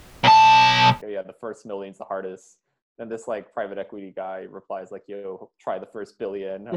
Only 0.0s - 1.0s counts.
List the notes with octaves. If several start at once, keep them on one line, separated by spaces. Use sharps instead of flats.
B1 A5